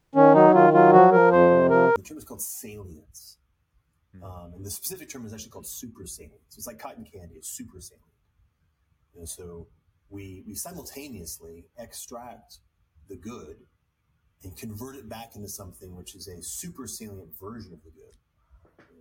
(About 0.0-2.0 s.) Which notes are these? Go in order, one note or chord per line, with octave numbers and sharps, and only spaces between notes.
D#3 C#4
F#3 D#4
D#3 F4
F#3 F4
F3 F#4
F3 A#4
F2 C5
C3
F3 A#4